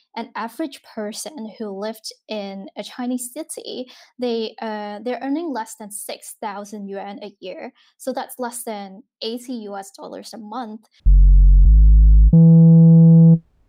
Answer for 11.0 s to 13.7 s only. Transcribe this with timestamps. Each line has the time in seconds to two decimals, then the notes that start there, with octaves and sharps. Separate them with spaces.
11.06 F#1
11.65 G#1
12.33 E3